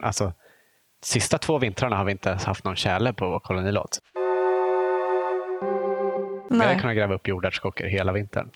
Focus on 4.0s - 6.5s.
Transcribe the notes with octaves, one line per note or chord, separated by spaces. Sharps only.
F#4 C5 D#5 A5
G3 G4 C5